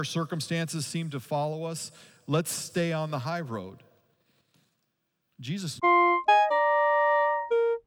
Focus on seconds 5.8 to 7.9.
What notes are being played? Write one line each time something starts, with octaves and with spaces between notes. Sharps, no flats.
F4 C6
D#5 G#5
D5 A#5
A#4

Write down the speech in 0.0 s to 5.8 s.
circumstances seem to follow us let's stay on the high road Jesus